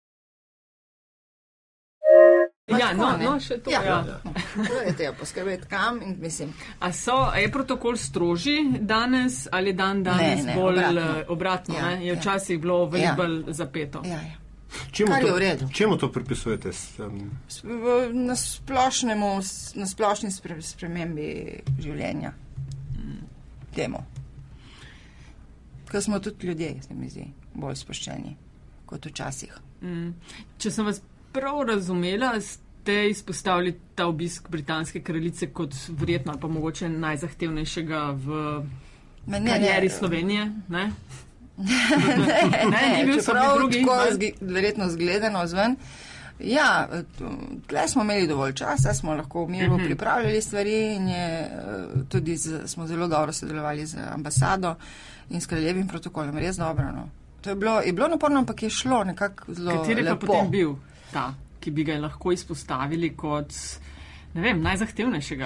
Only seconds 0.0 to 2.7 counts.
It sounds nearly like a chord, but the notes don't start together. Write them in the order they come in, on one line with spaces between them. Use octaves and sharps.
D#5 C#5 F4